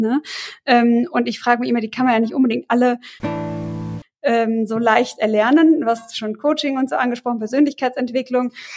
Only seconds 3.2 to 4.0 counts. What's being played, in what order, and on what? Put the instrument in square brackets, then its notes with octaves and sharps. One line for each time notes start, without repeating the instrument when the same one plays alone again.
[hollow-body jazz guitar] A2 E3 D4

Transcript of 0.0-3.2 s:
Ne? Ähm, und ich frage mich immer, die kann man ja nicht unbedingt alle